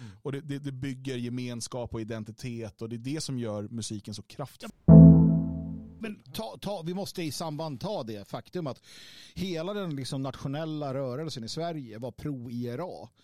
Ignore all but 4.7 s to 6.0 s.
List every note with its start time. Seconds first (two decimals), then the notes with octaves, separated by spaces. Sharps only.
4.88 E2 E3 A3 C4